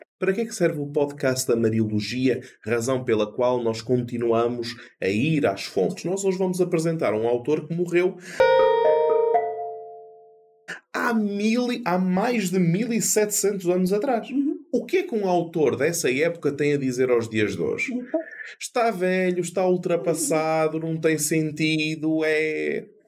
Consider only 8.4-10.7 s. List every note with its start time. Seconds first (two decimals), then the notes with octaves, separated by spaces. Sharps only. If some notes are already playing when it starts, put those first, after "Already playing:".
Already playing: A#4 C5
8.59 A4
8.85 D#5
9.10 A4
9.34 F5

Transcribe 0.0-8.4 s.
Para que é que serve o podcast da Mariologia, razão pela qual nós continuamos a ir às fontes? Nós hoje vamos apresentar um autor que morreu